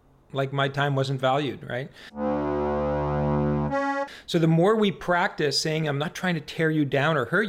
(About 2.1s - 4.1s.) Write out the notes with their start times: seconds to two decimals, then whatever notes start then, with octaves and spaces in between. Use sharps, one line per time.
2.13 D2
3.70 C#4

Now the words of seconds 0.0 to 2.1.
like my time wasn't valued, right?